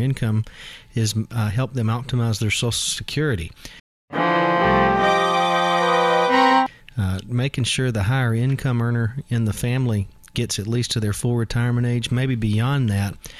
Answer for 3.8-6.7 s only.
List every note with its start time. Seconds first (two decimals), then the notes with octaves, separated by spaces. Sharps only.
4.15 D3 E3 F3
4.61 C2 A3 G4
4.99 F3 D#5 G5 D6
5.82 B4
6.30 C4 A#5 B5 C#6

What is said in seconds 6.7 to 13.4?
Uh, making sure the higher income earner in the family gets at least to their full retirement age, maybe beyond that,